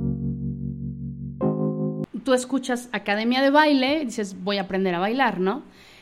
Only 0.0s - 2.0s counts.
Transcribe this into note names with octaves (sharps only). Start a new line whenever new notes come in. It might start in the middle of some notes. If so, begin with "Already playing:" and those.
Already playing: C#2 C#3 F#3 A#3
D#3 G#3 C4 F#4 C5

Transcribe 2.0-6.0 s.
tú escuchas academia de baile dices, voy a aprender a bailar, ¿no?